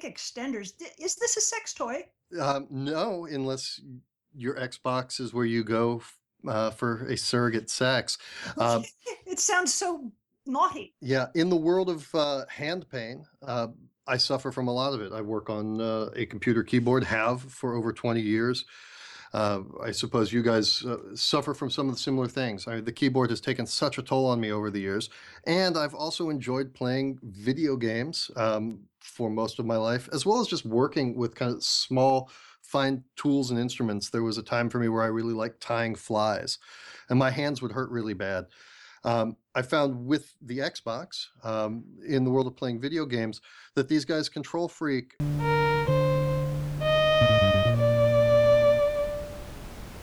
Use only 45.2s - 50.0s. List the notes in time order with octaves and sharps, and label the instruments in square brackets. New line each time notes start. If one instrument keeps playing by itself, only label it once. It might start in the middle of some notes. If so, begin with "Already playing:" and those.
Already playing: [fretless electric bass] D3
[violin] A#4
[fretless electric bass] D3 [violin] C5
[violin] D#5
[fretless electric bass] A#2
A2
G2
G2
A#2
[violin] D5